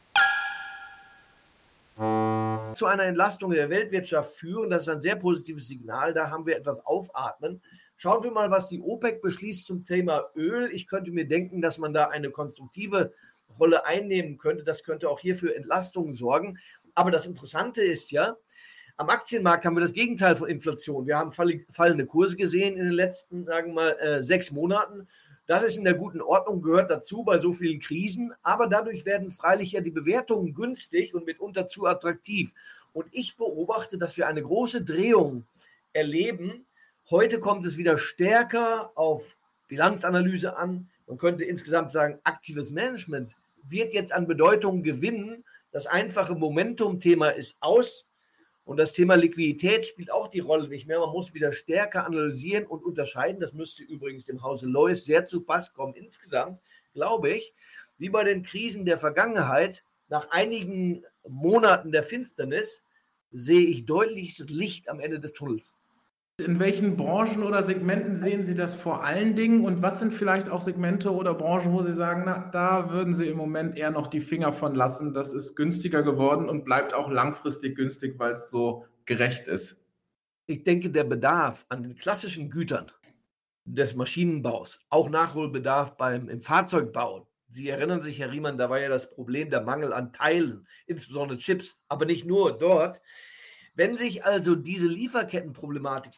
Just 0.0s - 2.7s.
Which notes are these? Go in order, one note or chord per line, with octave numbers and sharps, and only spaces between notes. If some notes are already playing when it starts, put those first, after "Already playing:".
G5 F6 G#6
A2